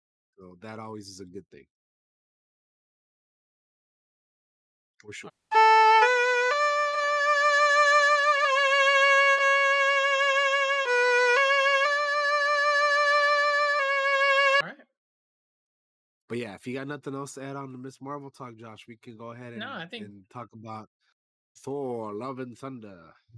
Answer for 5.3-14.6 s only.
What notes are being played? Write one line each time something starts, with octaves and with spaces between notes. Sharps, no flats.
A4
B4
D5
D5
C#5
C#5
B4
C#5
D5
C#5